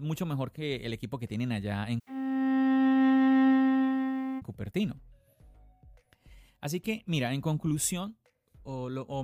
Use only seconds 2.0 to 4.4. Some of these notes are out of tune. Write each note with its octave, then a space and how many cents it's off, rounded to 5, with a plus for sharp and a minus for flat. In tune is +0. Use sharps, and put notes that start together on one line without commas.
C4 +20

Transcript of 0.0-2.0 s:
mucho mejor que el equipo que tienen allá en